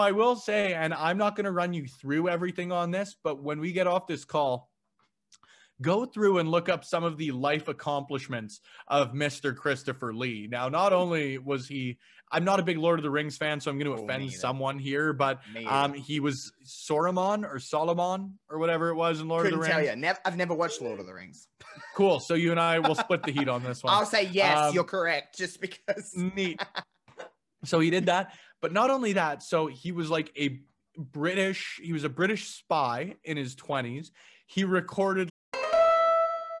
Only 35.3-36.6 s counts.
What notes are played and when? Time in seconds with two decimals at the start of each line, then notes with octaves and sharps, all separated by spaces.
35.54 C5
35.63 D#5
35.73 E5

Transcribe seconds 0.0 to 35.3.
I will say, and I'm not going to run you through everything on this, but when we get off this call, go through and look up some of the life accomplishments of Mr. Christopher Lee. Now, not only was he, I'm not a big Lord of the Rings fan, so I'm going to Oh, offend someone here, but um, he was Saruman or Solomon or whatever it was in Lord couldn't of the tell Rings. you. Never, I've never watched Lord of the Rings. Cool. So you and I will split the heat on this one. I'll say yes, Um, you're correct, just because. Neat. So he did that, but not only that. So he was like a British. He was a British spy in his twenties. He recorded